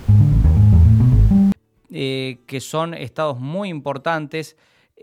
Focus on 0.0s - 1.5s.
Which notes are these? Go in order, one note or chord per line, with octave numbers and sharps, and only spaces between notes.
G#2
D3
A1
D#2
G#2
E2
A2
B2
G#1
G3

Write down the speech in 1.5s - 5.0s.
que son estados muy importantes